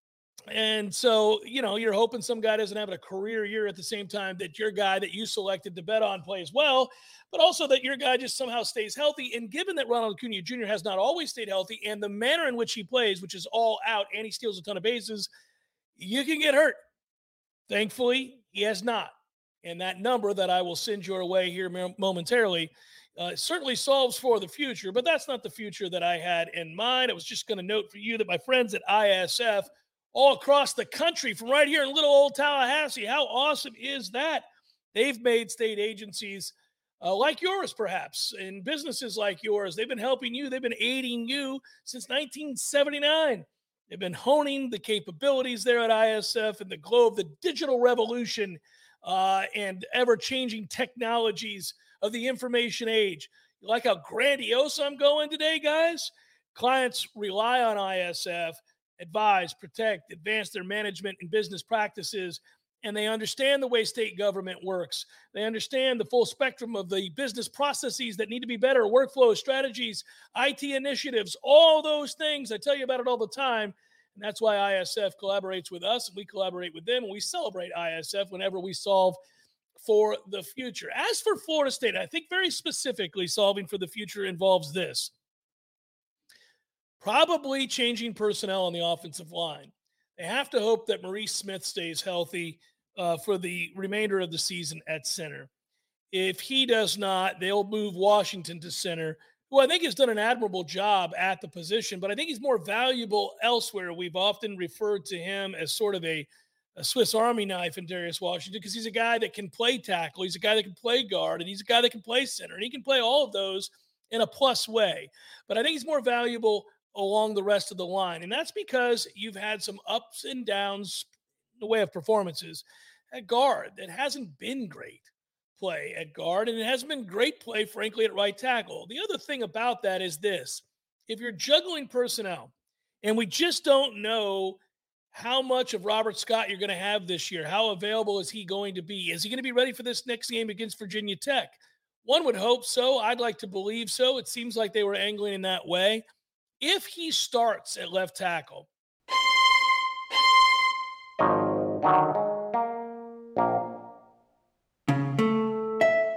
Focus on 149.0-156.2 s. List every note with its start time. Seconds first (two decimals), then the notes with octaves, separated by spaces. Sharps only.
149.12 C6
150.13 C6
151.19 G#1 F3 A#4 C#5 D#5
151.83 D3 D#3 F#3
152.15 G#3
152.54 A#3
153.37 A#1 A#3
154.88 C#3
155.19 A3
155.81 E5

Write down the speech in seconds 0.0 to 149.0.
And so, you know, you're hoping some guy doesn't have a career year at the same time that your guy that you selected to bet on plays well, but also that your guy just somehow stays healthy. And given that Ronald Acuna Jr. has not always stayed healthy and the manner in which he plays, which is all out and he steals a ton of bases, you can get hurt. Thankfully, he has not. And that number that I will send your way here momentarily uh, certainly solves for the future, but that's not the future that I had in mind. I was just going to note for you that my friends at ISF all across the country from right here in little old Tallahassee. How awesome is that? They've made state agencies uh, like yours, perhaps, and businesses like yours. They've been helping you, they've been aiding you since 1979. They've been honing the capabilities there at ISF and the glow of the digital revolution uh, and ever changing technologies of the information age. You like how grandiose I'm going today, guys? Clients rely on ISF, advise, protect, advance their management and business practices and they understand the way state government works. They understand the full spectrum of the business processes that need to be better, workflows, strategies, IT initiatives, all those things. I tell you about it all the time. And that's why ISF collaborates with us and we collaborate with them and we celebrate ISF whenever we solve for the future. As for Florida State, I think very specifically solving for the future involves this probably changing personnel on the offensive line. They have to hope that Maurice Smith stays healthy uh, for the remainder of the season at center. If he does not, they'll move Washington to center, who I think has done an admirable job at the position, but I think he's more valuable elsewhere. We've often referred to him as sort of a, a Swiss Army knife in Darius Washington because he's a guy that can play tackle, he's a guy that can play guard, and he's a guy that can play center, and he can play all of those in a plus way. But I think he's more valuable along the rest of the line. And that's because you've had some ups and downs in the way of performances at guard that hasn't been great play at guard, and it hasn't been great play, frankly, at right tackle. The other thing about that is this if you're juggling personnel, and we just don't know how much of Robert Scott you're going to have this year, how available is he going to be? Is he going to be ready for this next game against Virginia Tech? One would hope so. I'd like to believe so. It seems like they were angling in that way. If he starts at left tackle,